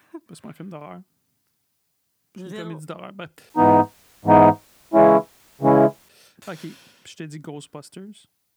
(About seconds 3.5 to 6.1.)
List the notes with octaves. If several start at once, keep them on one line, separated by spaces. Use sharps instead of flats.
G#2 E3 B3 D#4
G#2 E3 B3 D#4
C#3 E3 G#3 C#4 E4
C#3 E3 G#3 C#4 E4